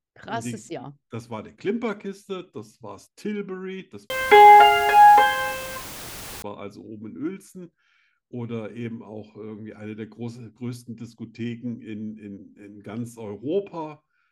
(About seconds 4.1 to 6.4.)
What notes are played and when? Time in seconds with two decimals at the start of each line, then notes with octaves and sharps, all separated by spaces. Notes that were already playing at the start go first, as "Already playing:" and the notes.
Already playing: C5
4.31 G#4
4.60 F5
4.89 G#5
5.17 C5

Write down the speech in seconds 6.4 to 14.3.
war also oben in Uelzen oder eben auch irgendwie eine der großen, größten Diskotheken in, in, in ganz Europa.